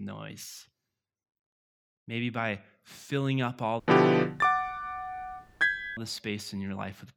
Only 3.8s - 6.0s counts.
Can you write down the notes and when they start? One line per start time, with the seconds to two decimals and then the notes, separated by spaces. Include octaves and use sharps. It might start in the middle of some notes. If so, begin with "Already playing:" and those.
3.88 B2 D3 F3 B3 E4 G4
4.40 F#5 D6 A6
5.61 G6 G#6 B6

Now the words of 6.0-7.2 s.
the space in your life with